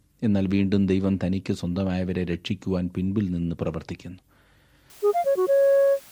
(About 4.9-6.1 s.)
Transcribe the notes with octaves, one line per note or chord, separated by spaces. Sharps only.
G#4
F5
C#5
F#4
C#5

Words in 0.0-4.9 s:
എന്നാൽ വീണ്ടും ദൈവം തനിക്ക് സ്വന്തമായവരെ രക്ഷിക്കുവാൻ പിൻപിൽ നിന്ന് പ്രവർത്തിക്കുന്നു.